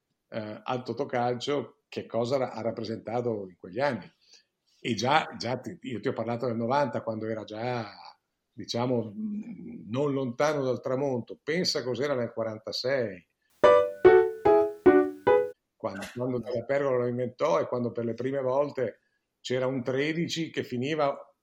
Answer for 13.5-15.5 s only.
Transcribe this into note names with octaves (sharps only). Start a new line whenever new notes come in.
B4 D5
F#4 A4
E4 G#4
D4 F#4
G#4 B4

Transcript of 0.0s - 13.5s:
eh, al totocalcio, che cosa ha rappresentato in quegli anni. E già, già ti, io ti ho parlato del 90, quando era già diciamo, non lontano dal tramonto. Pensa cos'era nel 46,